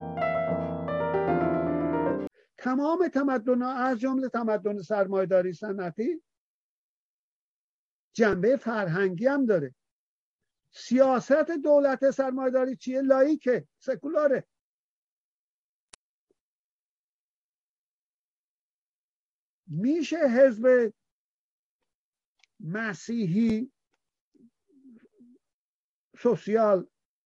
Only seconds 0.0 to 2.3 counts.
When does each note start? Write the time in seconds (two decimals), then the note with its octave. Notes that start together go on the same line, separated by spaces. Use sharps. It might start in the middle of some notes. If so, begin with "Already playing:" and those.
Already playing: F2 E3 A#3 G5
0.17 F5
0.21 E5
0.35 E5
0.47 F2 E3 A#3
0.88 D5
1.00 A#4
1.14 G4
1.27 E2 D3 F3 C4 F4
1.41 E4
1.54 E4
1.66 D4
1.81 E4
1.93 A#4
2.06 D3 G3 C4 C5